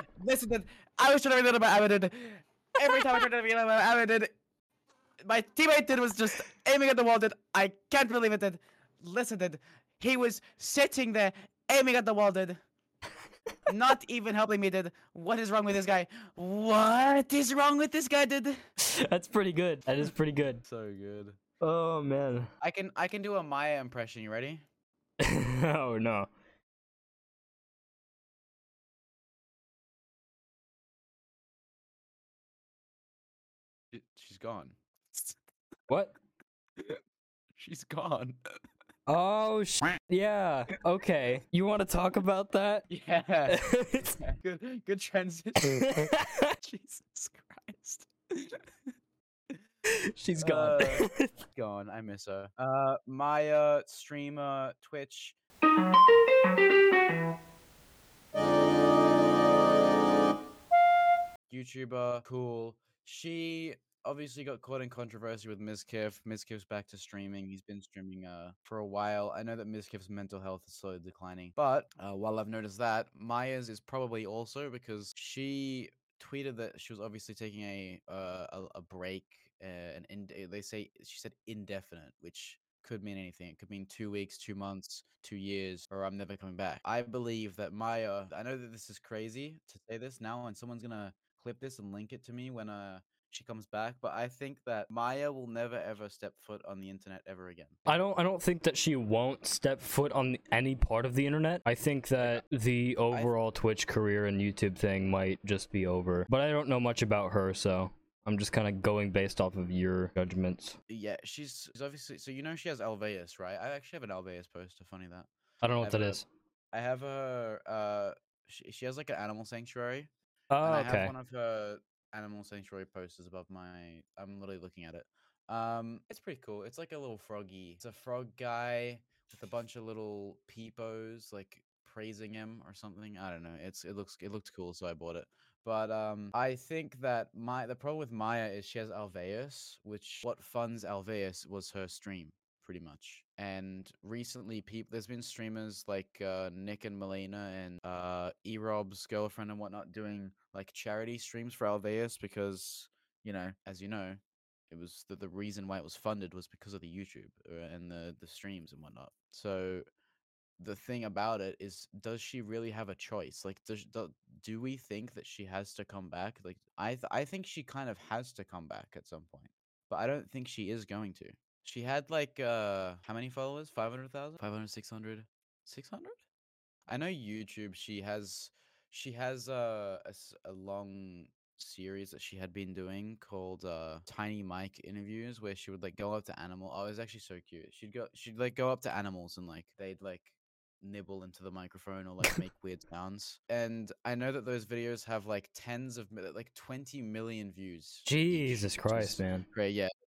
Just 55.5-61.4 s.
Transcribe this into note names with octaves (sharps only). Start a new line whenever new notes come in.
D#4
F#3
C6
A#4
C5
F#3
G4
G4
F#4
E3
F2 D3 G#3 D#4 D5 D#5
F5